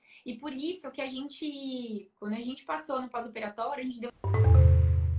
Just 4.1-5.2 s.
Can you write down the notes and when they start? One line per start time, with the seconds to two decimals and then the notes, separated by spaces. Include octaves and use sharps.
4.24 G2
4.34 A2
4.44 E2
4.55 C3